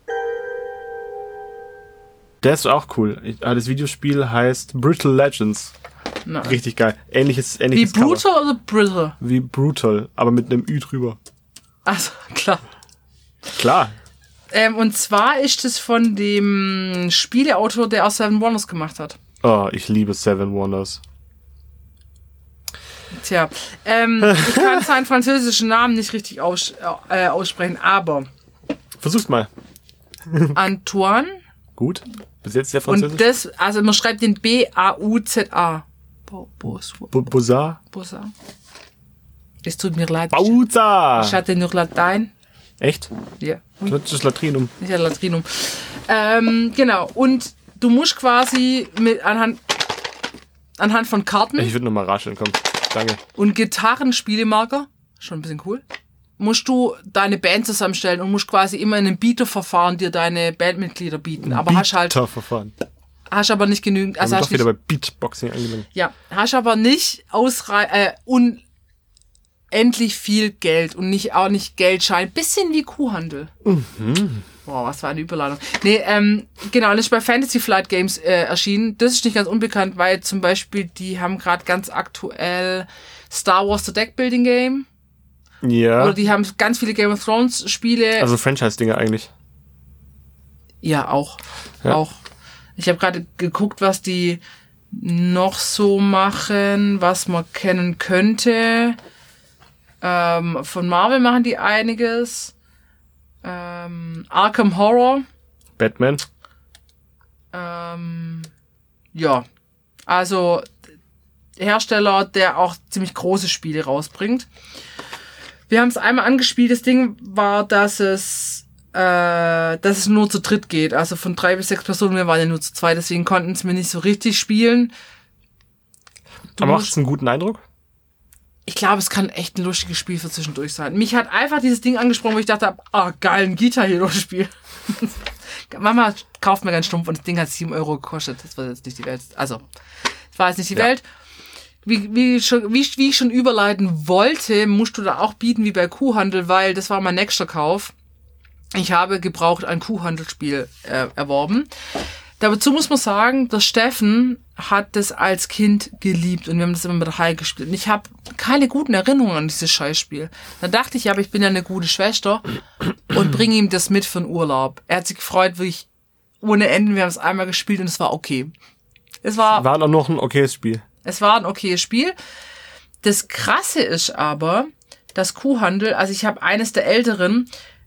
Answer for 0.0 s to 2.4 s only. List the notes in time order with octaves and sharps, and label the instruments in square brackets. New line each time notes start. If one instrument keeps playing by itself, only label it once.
[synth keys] G#4 A#4 B4 G5 G6